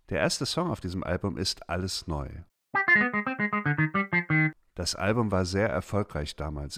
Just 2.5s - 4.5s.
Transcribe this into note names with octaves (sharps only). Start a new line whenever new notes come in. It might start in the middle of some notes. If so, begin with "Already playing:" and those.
G4
F4
G#3
B3
G#3
C4
G#3
G#3
D3
D#3
G3
F3
D#3